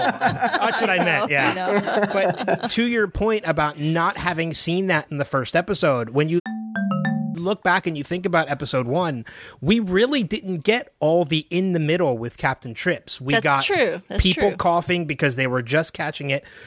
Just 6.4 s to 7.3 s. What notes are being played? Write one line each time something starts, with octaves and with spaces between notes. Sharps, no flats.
A3
G3
D#3
A3